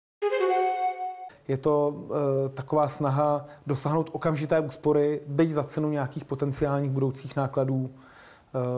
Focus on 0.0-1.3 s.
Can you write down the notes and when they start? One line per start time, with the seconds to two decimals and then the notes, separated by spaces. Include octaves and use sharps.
0.22 G#4
0.31 C5
0.40 F#4
0.49 F#5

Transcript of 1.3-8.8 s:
je to e, taková snaha dosáhnout okamžité úspory, byť za cenu nějakých potenciálních budoucích nákladů, e,